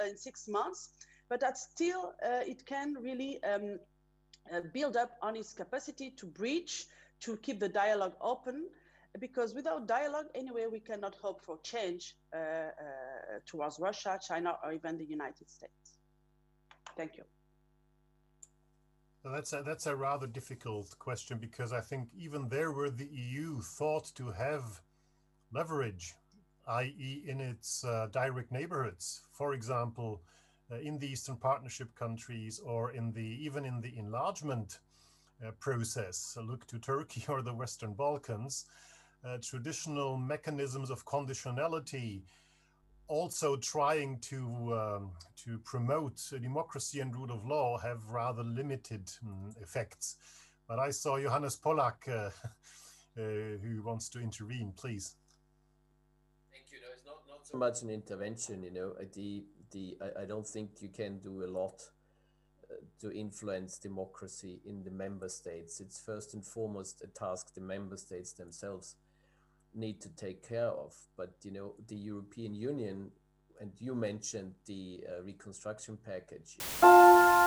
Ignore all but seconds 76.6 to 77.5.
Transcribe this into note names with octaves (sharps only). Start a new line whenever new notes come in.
F4 A5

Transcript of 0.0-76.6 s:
in six months. But that still, uh, it can really um, uh, build up on its capacity to breach to keep the dialogue open because without dialogue, anyway, we cannot hope for change uh, uh, towards Russia, China, or even the United States. Thank you. Well, that's a, that's a rather difficult question because I think even there where the EU thought to have leverage, i.e. in its uh, direct neighborhoods, for example, uh, in the Eastern Partnership countries or in the even in the enlargement uh, process, look to Turkey or the Western Balkans, uh, traditional mechanisms of conditionality, also trying to um, to promote democracy and rule of law have rather limited um, effects. But I saw Johannes Pollak, uh, uh, who wants to intervene. Please. Thank you. No, it's not, not much an intervention. You know, the the I, I don't think you can do a lot to influence democracy in the member states. It's first and foremost a task the member states themselves need to take care of. But you know, the European Union, and you mentioned the uh, reconstruction package.